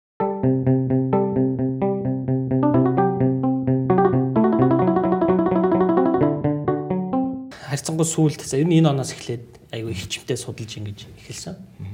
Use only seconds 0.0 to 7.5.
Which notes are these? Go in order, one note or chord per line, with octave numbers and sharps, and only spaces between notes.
G3 A4
C3
C3
C3
G3 A4
C3
C3
G3
C3
C3
C3
D4
C3 E4
F#4
F#3 G4
C3
C4
C3
F#3 F#4
G4
F#4
C3
A3 E4
F#4
E4
C3 F#4
E4
F#3 F#4
E4
F#4
F#3 E4
F#4
E4
F#3 F#4
E4
F#4
F#3 E4
F#4
F#3 E4
F#4
E4
C4 F#4
E4
F#4
D3 E4
D3
D3 F#4
F#3
C4